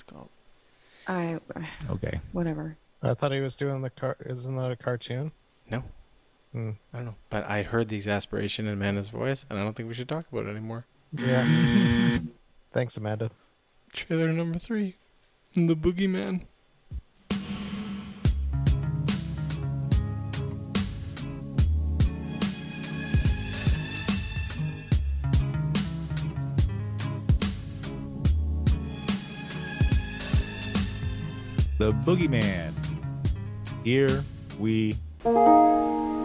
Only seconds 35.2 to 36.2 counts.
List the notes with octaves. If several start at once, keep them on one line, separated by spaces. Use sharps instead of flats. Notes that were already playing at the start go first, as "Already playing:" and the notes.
A#3
G#4
D#4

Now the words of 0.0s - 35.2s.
called. I Okay. whatever. I thought he was doing the car. Isn't that a cartoon? No. Hmm. I don't know. But I heard the exasperation in Amanda's voice, and I don't think we should talk about it anymore. Yeah. Thanks, Amanda. Trailer number three The Boogeyman. The Boogeyman. Here we